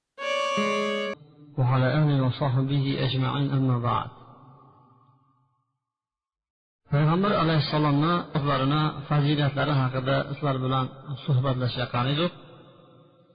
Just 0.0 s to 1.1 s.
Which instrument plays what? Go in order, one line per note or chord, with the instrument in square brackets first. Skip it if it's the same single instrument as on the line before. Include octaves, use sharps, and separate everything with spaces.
[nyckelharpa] C#5 D5
[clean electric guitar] G#3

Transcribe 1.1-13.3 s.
وعلى آله وصحبه أجمعين أما بعد payg'ambar alayhissalomni o'zlarini fazilatlari haqida sizlar bilan suhbatlashayotgan edik